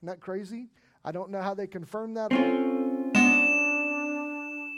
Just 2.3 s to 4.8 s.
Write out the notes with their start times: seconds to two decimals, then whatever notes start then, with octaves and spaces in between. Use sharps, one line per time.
2.31 C4 C#4 F4 A4
3.15 G#3 B3 D4 E7